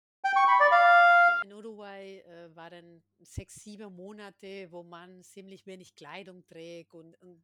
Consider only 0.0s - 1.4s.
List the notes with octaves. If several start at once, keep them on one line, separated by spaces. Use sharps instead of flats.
G5
C#6
B5
D5
F5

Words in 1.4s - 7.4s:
In Uruguay, äh, waren 6, 7 Monate, wo man ziemlich wenig Kleidung trägt und und